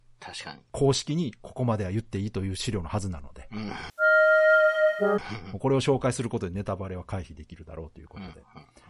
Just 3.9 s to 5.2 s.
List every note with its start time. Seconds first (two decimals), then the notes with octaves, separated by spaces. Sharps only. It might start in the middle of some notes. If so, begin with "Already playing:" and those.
3.99 D#5 F6
5.00 G3 G#4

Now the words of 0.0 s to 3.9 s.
確かに。公式にここまでは言っていいという資料のはずなので、